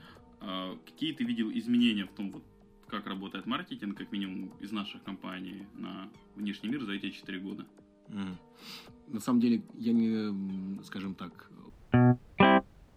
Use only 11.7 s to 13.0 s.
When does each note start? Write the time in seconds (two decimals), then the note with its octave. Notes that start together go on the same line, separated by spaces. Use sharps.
11.94 B2
12.40 G3 C4 E4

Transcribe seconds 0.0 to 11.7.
А, какие ты видел изменения в том, вот, как работает маркетинг, как минимум из наших компаний на внешний мир за эти 4 года? Mm. На самом деле, я не, скажем так,